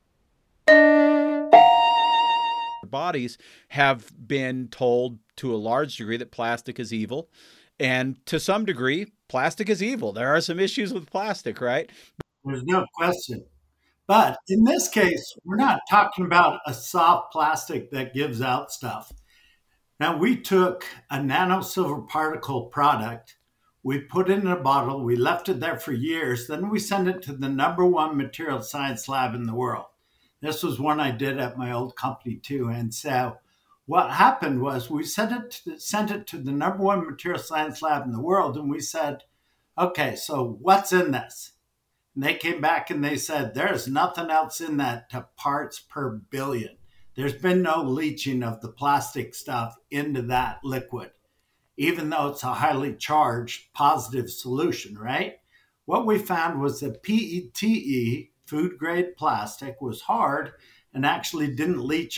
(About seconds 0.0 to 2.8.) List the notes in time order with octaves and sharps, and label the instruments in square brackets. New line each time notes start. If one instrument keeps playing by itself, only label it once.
[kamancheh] D4 [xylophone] D#5
[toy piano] F5 F#5 [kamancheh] A#5